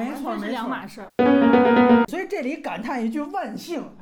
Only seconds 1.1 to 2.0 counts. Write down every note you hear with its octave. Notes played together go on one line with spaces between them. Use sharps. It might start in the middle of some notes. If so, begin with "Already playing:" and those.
B3
C#4
A#3
B3
A#3
B3
A#3